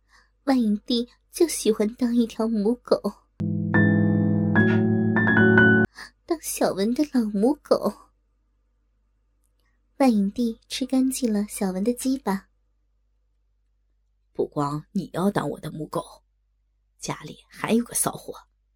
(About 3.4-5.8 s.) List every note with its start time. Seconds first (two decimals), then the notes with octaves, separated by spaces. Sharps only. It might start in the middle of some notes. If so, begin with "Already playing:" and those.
Already playing: G#2 E3
3.74 G#2 E3 A6
4.56 A2 F#3 G#6
5.16 A6
5.27 G#6
5.37 A2 F#3 F#6
5.58 F#6